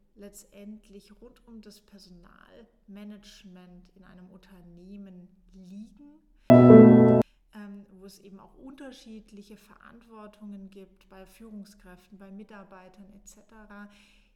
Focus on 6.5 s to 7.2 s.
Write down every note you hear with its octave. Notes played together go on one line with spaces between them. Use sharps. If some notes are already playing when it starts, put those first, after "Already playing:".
Already playing: B2 E5
A3